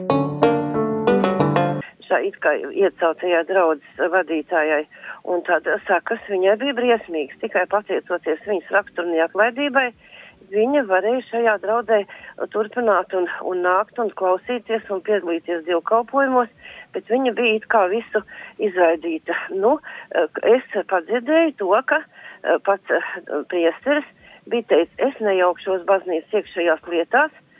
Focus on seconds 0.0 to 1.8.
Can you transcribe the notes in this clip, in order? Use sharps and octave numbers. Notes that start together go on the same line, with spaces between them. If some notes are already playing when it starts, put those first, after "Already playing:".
Already playing: F#3
D3 C#4
A#3 D4
A3
G3 B3
F#3
D3 E3
F3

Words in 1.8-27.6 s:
šā it kā ieceltajā draudzes vadītājai. Un tad sakas viņai bija briesmīgs, tikai pateicoties viņas raksturu neatlaidībai viņa varēja šajā draudzē turpināt un, un nākt un klausīties un piedalīties dievkalpojumos, bet viņa bija it kā visu izraidīta. Nu, es padzirdēju to, ka eh, pats eh, priesteris bija teicis, es nejaukšos baznīcas iekšējās lietās,